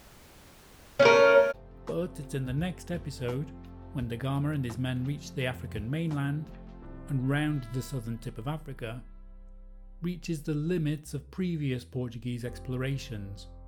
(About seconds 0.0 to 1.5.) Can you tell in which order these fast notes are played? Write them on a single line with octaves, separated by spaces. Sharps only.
C#4 A3 A#4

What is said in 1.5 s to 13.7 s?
But it's in the next episode, when da Gama and his men reach the African mainland and round the southern tip of Africa, reaches the limits of previous Portuguese explorations,